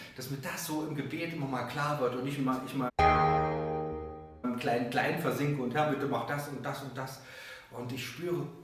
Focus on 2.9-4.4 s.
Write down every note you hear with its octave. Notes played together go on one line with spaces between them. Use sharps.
D#2 G#4 D#5 G5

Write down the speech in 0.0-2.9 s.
dass mir das so im Gebet immer mal klar wird und ich mal, ich mal